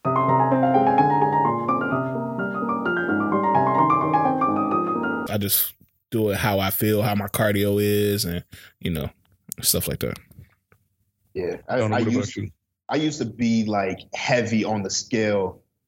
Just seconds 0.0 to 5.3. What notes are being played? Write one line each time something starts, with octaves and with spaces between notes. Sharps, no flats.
C3 D#6
C6
C3 A#5
G#5
C4
F5
G#3 G5
G#5
D3 G#5
A#5
G#3 G#5
A#5
A#2 C6
C4 D6
F6
C3 D#6
A#3
G3 F6
D#6
A#3
D6
F3 F6
G6
G#2 F6
D6
G3 C6
A#5
C3 G#5
C6
A#5
D#3 C6
D6
D#3 C6
G#5
C4 G5
D6
G#2
D#6
F3 D#6
D#6
A#3
F6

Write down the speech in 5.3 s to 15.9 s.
I just do it how I feel, how my cardio is and, you know, stuff like that. Yeah, I, I I used you. I used to be like heavy on the scale,